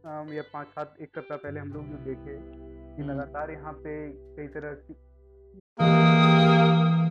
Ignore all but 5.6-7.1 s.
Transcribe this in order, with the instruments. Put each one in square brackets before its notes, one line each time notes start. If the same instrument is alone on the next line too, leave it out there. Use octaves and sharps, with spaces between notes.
[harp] E3 G#3 C4 [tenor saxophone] A#3 [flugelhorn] G4 [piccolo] D#6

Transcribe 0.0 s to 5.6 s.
या पाँच सात एक सप्ताह पहले हम लोग जो देखे कि हम्म। लगातार यहाँ पे कई तरह की